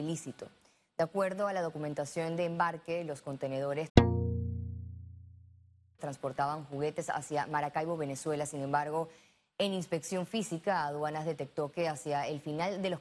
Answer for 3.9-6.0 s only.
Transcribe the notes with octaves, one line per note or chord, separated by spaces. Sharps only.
F2 A#2 A#3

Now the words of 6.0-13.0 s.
transportaban juguetes hacia Maracaibo, Venezuela. Sin embargo, en inspección física, aduanas detectó que hacia el final de los